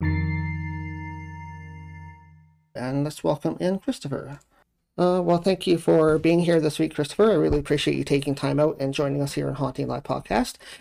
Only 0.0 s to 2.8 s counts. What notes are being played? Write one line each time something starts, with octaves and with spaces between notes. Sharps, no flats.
F2 D#3 A#5 A6 C7